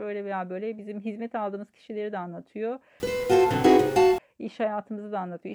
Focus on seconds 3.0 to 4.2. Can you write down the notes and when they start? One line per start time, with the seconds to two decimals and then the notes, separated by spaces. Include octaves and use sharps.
3.03 B4 C5
3.29 F4 F#4 A4 B4 C5
3.50 B2 D3 F#3 C4
3.64 C4 D#4 E4 F#4 G#4 B4
3.79 C3
3.96 F#4 F5 A5